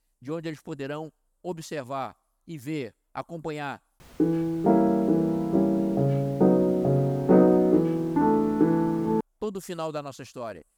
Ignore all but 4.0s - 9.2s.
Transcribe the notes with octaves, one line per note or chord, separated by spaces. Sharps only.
E3
G3 A#3 C#4 E4
E3
G3 A#3 C#4 E4
C#3
F#3 B3 D#4
C#3
F#3 B3 D#4
E3
A3 D4
E3
A3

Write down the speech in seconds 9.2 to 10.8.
todo o final da nossa história.